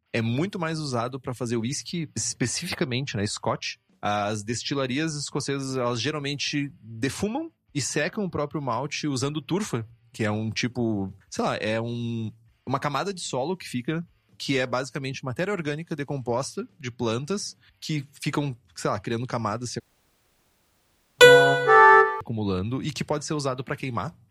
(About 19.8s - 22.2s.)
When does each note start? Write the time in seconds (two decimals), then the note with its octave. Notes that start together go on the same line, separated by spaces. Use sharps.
21.21 C#3 B4
21.67 G4 A4